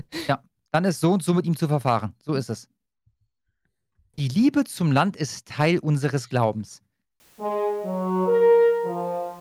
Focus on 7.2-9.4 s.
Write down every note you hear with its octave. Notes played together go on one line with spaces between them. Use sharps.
G#3
F#3
A#4
F3